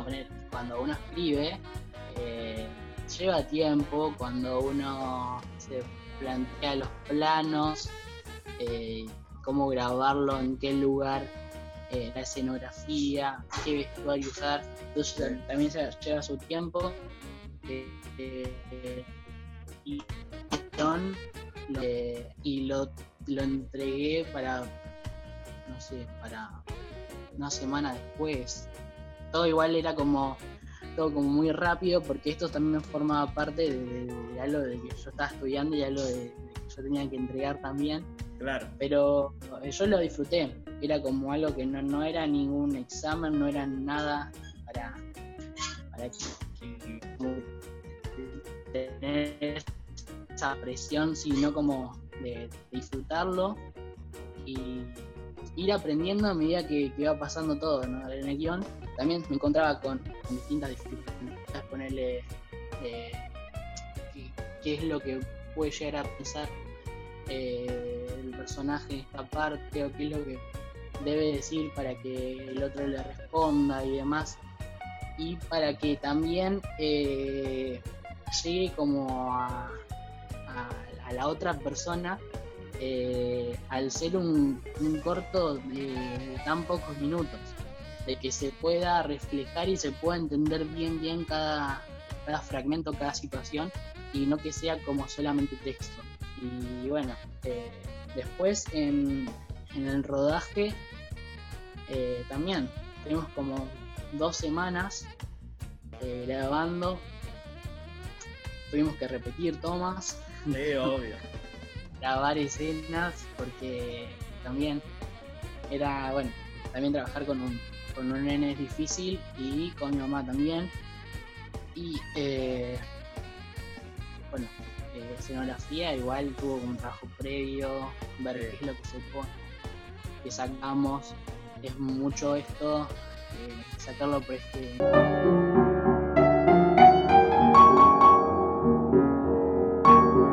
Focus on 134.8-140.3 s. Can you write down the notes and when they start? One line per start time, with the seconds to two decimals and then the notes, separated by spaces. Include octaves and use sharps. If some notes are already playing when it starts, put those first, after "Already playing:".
Already playing: D2 D3 C#5
134.93 D3 D5
135.24 F3
135.55 D2
135.85 D2
136.16 D3 E5
136.47 F3 F5
136.78 D2 F#5
137.08 E1 G5
137.31 G#5
137.39 D#2
137.54 C#6
137.70 C#3
137.77 C#6
138.00 E1 C#6
138.31 E1
138.62 D#2
138.92 C#3
139.24 E1
139.53 E1
139.85 D#2 C#6
140.15 C#3